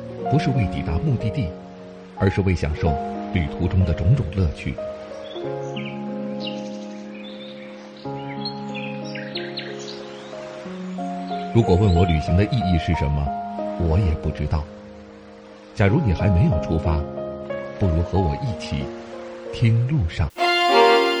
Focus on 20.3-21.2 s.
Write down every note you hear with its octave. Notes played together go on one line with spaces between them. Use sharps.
F4 F5
A#3 C#4 G4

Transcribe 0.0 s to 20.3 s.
不是为抵达目的地，而是为享受旅途中的种种乐趣。如果问我旅行的意义是什么，我也不知道。假如你还没有出发，不如和我一起听路上。